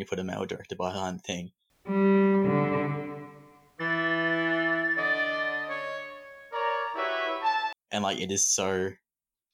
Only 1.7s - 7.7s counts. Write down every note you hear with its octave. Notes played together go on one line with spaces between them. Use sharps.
G3
D3
E3 A6
D3 D5 D#5
C#5
A#4 C#5 D5 A#5
E4 F#4 G4 B4 C#5 E5
A5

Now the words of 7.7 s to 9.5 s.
and like it is so